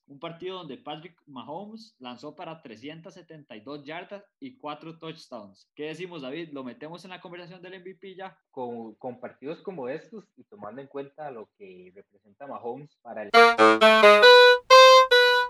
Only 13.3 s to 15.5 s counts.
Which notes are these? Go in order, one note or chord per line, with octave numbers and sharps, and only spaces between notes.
A#3
A2
A3
G#3
B4
C5
B4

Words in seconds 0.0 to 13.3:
Un partido donde Patrick Mahomes lanzó para 372 yardas y 4 touchdowns. ¿Qué decimos, David? ¿Lo metemos en la conversación del MVP ya? Con, con partidos como estos y tomando en cuenta lo que representa Mahomes para el